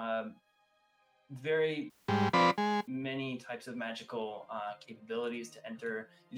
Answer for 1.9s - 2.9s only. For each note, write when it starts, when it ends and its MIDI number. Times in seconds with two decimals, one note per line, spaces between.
2.08 2.29 44
2.08 2.29 55
2.33 2.51 53
2.33 2.51 60
2.33 2.51 71
2.33 2.51 74
2.33 2.51 83
2.58 2.80 56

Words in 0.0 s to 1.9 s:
Um, very